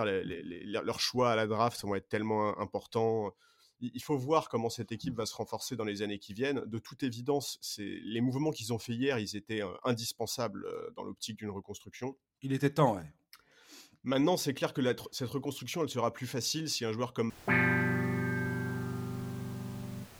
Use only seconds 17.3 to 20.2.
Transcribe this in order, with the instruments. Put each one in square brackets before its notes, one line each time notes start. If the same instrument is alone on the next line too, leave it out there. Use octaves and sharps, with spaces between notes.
[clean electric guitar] G2 B2 F3 G3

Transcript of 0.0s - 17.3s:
Les- les- les- leurs choix à la draft vont être tellement importants. Il faut voir comment cette équipe va se renforcer dans les années qui viennent. De toute évidence, c'est les mouvements qu'ils ont fait hier, ils étaient euh, indispensables euh, dans l'optique d'une reconstruction. Il était temps, ouais. Maintenant, c'est clair que la cette reconstruction, elle sera plus facile si un joueur comme